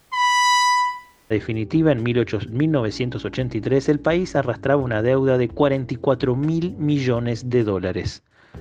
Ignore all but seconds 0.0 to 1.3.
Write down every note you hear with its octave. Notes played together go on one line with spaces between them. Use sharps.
B5